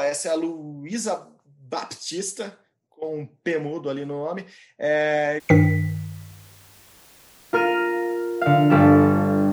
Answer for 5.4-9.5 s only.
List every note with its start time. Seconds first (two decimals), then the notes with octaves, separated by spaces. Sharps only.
5.49 G2 D#3 B6
7.53 F4 A#4 F6 D#7
8.41 D3 F5
8.70 G1 G3 A4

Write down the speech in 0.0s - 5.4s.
essa é a Luísa Baptista, com um P mudo ali no nome. É,